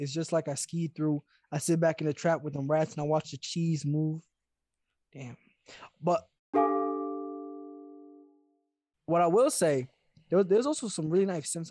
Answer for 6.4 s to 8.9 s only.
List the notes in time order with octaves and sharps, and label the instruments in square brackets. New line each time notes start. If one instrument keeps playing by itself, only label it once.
[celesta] D4 G4 A4 F5 G#5 D6